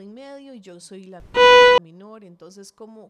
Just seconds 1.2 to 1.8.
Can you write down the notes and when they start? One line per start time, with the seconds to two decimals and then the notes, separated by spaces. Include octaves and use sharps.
1.37 B4